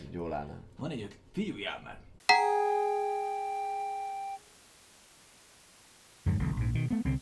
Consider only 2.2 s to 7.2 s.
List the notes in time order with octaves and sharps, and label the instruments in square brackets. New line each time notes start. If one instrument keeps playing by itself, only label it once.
[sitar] G#4 [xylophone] F#5 A#5 B6 [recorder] G5
[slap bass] F2 G#2 D3 F#3
E1 B1 E2 D3
A#1 G#2
B2 D#3
A3 B3
C2 D3 C4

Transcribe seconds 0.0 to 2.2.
hogy jól állna. Van egy öt, fiújál már.